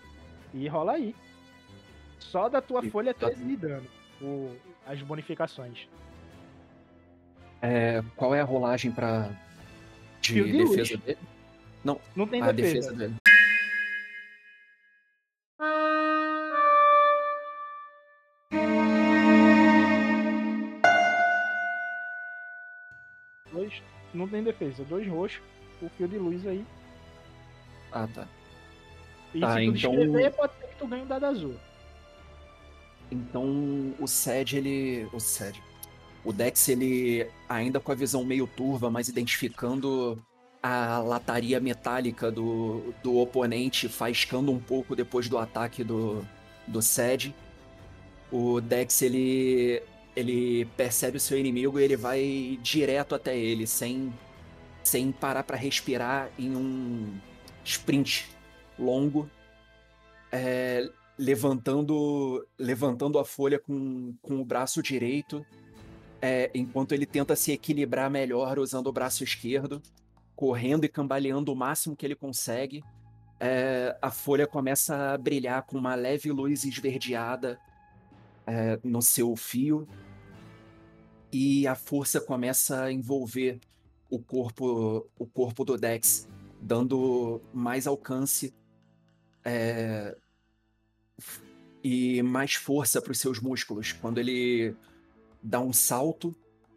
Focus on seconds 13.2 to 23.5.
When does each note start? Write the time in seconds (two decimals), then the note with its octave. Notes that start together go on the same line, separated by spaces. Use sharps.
13.26 G#6 A#6 C7 D#7 F#7
15.62 D#4
16.52 D5
18.53 A3 C#4 D#4
20.84 F5 F#6